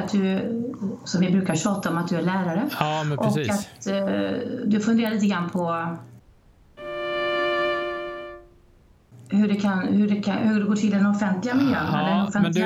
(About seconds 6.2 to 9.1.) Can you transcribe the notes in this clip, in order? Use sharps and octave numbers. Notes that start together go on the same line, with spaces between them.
F4 D5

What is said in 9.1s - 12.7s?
hur det, kan, hur, det kan, hur det går till i den offentliga miljön. Ja, offentliga...